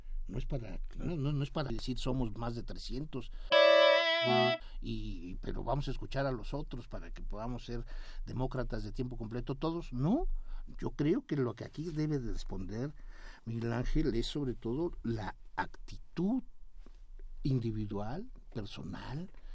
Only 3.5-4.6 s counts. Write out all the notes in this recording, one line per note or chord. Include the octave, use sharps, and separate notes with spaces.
E4 C#5 D5
B2 A3 B3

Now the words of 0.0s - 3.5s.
No es para no, no, es para decir somos más de 300